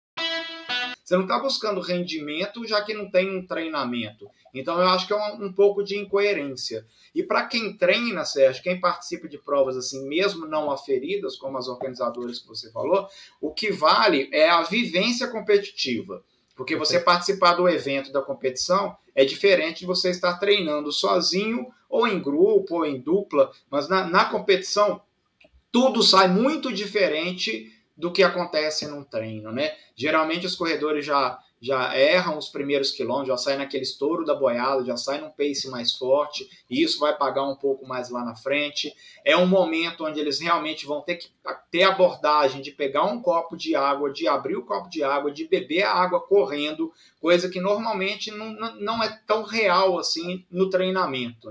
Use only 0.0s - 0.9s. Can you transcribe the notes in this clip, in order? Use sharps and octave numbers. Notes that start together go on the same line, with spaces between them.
E4
B3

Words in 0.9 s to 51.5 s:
Você não está buscando rendimento, já que não tem um treinamento. Então eu acho que é um, um pouco de incoerência. E para quem treina, Sérgio, quem participa de provas assim, mesmo não aferidas, como as organizadoras que você falou, o que vale é a vivência competitiva. Porque você participar do evento, da competição, é diferente de você estar treinando sozinho, ou em grupo, ou em dupla. Mas na, na competição, tudo sai muito diferente do que acontece num treino, né? Geralmente os corredores já já erram os primeiros quilômetros, já saem naquele estouro da boiada, já saem num pace mais forte, e isso vai pagar um pouco mais lá na frente. É um momento onde eles realmente vão ter que ter abordagem de pegar um copo de água, de abrir o copo de água, de beber a água correndo, coisa que normalmente não, não é tão real assim no treinamento,